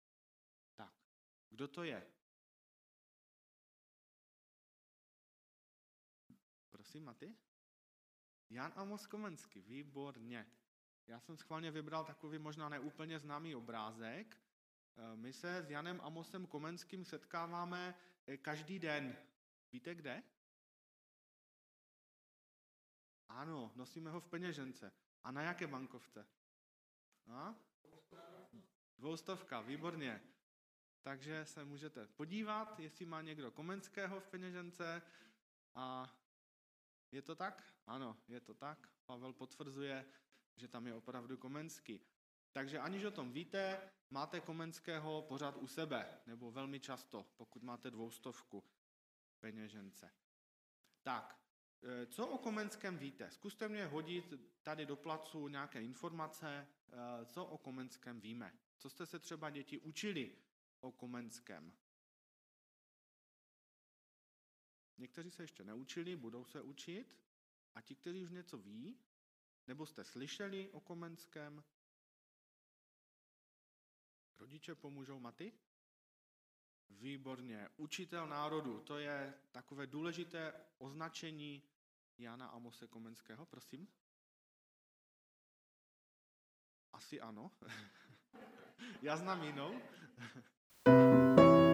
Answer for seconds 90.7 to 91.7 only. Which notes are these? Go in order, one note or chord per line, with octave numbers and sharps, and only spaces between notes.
C3 B4
C3
E3 C#5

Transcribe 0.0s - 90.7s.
Tak, kdo to je? Prosím, Maty? Jan Amos Komenský, výborně. Já jsem schválně vybral takový možná neúplně známý obrázek. Eh, my se s Janem Amosem Komenským setkáváme eh, každý den. Víte kde? Ano, nosíme ho v peněžence. A na jaké bankovce? A? Dvoustovka, výborně. Takže se můžete podívat, jestli má někdo Komenského v peněžence a je to tak? Ano, je to tak. Pavel potvrzuje, že tam je opravdu Komenský. Takže aniž o tom víte, máte Komenského pořád u sebe, nebo velmi často, pokud máte dvoustovku peněžence. Tak, co o Komenském víte? Zkuste mě hodit tady do placu nějaké informace, e, co o Komenském víme. Co jste se třeba děti učili o Komenském? Někteří se ještě neučili, budou se učit. A ti, kteří už něco ví, nebo jste slyšeli o Komenském, rodiče pomůžou Maty? Výborně. Učitel národu, to je takové důležité označení Jana Amose Komenského, prosím. Asi ano. Já znám jinou.